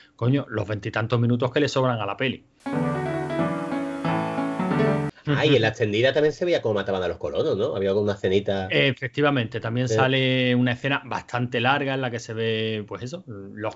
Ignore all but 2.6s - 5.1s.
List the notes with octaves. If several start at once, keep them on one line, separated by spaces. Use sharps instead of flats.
C#4
E2 D3 B3
D4
F#4
E4
F#4
E4
F#2 E3 D4
C#4
A2 E3
C#4
F#3
E2 D3 G3
A3
G3